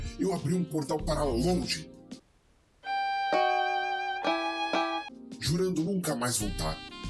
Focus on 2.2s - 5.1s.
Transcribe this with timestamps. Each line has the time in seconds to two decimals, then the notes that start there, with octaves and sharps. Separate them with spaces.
2.85 G5
3.33 F#4 D#5
4.24 E4 G4 G#5
4.73 E4 G4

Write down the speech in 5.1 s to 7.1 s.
jurando nunca mais voltar.